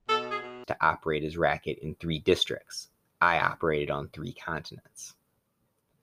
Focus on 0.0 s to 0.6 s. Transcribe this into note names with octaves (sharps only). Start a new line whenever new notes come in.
B2 A4
G#4
B2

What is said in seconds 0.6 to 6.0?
to operate his racket in three districts. I operated on three continents.